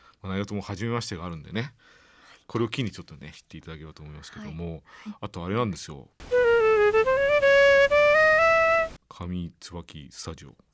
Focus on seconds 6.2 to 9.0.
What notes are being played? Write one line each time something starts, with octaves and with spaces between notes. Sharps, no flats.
B4
A#4
A4
G#4
A4
C5
C#5
D5
C#5
D5
D#5
E5